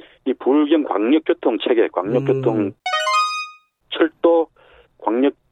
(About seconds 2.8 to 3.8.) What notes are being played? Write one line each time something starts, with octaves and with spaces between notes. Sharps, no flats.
F#5
D#5
F#6
C6
D#6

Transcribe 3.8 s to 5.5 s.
철도, 광역